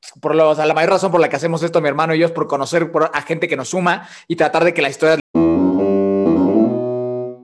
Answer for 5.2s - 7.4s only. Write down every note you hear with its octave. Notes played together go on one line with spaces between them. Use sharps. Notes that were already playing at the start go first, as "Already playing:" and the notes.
E2
F#2
F#2
G2
E2
F#2
G2
A2
B2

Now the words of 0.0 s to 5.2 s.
por lo, o sea, la mayor razón por la que hacemos esto, mi hermano y yo, es por conocer a gente que nos suma y tratar de que las historias